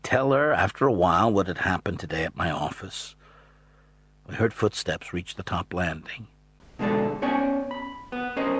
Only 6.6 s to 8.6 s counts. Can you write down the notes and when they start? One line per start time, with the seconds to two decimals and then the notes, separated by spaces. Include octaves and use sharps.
6.79 B2 D3 G#3 A4 D5
7.22 B3 C#4 C#5 D5 G5 G#5
7.71 B5
8.12 B3
8.37 C#4 A#4 C5 D#5